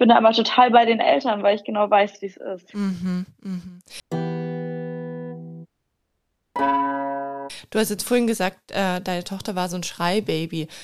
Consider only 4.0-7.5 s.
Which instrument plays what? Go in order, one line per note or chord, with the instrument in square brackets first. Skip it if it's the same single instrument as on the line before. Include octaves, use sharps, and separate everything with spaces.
[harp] E3 G4 G5 [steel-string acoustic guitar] B3
[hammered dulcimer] C#3 B5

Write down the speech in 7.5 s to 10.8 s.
Du hast jetzt vorhin gesagt, äh, deine Tochter war so ein Schreibaby.